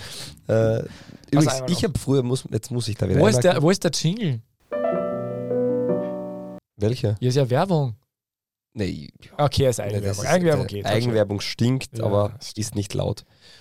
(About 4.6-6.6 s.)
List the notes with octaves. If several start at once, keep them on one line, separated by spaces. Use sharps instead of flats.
B3 D5
E5
F#3 D5
B2
B3
B3
D4
F#3 D5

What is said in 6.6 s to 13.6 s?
Welcher? Hier ist ja Werbung. Nee. Okay, ist Eigenwerbung. Eigenwerbung geht. Eigenwerbung stinkt, ja, aber ist nicht laut.